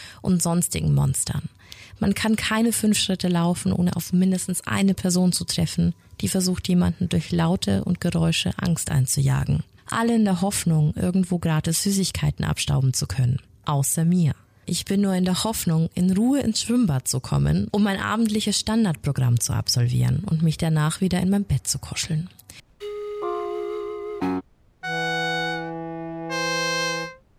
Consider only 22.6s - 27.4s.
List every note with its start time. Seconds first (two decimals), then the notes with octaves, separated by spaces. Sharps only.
22.81 G#4
23.22 F4 D6
24.22 F#2 G#5
24.84 E3 F#5
26.31 C5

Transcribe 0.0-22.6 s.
und sonstigen Monstern. Man kann keine fünf Schritte laufen, ohne auf mindestens eine Person zu treffen, die versucht, jemanden durch Laute und Geräusche Angst einzujagen. Alle in der Hoffnung, irgendwo gratis Süßigkeiten abstauben zu können. Außer mir. Ich bin nur in der Hoffnung, in Ruhe ins Schwimmbad zu kommen, um mein abendliches Standardprogramm zu absolvieren und mich danach wieder in mein Bett zu kuscheln.